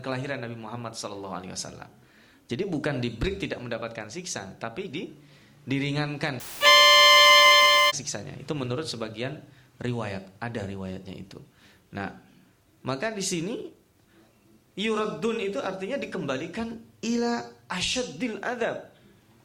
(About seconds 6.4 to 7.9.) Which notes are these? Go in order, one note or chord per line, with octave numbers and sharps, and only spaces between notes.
D5 C6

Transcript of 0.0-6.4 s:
kelahiran Nabi Muhammad wasallam jadi bukan di break tidak mendapatkan siksa, tapi di diringankan